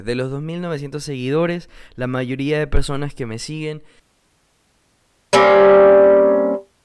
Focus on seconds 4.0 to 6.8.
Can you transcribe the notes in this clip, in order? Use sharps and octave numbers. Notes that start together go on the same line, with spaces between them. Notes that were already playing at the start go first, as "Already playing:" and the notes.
G3 A#3 C4 C#4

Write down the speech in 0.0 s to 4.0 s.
De los 2.900 seguidores, la mayoría de personas que me siguen